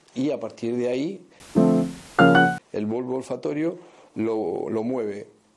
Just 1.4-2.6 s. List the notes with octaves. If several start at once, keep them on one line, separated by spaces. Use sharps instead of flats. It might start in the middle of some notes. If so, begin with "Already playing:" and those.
D3 F3 A3 C4
C#3 F3 A#3 C#4 F5 F6
F#5 F#6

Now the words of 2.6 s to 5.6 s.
el bulbo olfatorio lo, lo mueve.